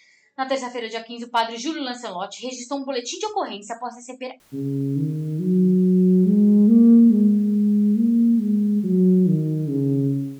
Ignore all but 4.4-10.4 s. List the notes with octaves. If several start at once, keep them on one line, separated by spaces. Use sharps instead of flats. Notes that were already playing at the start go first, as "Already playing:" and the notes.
C#3
D#3
F#3
G#3
A#3
G#3
A#3
G#3
F#3
D#3
C#3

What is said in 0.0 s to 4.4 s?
Na terça-feira, dia 15, o padre Júlio Lancelotti registrou um boletim de ocorrência após receber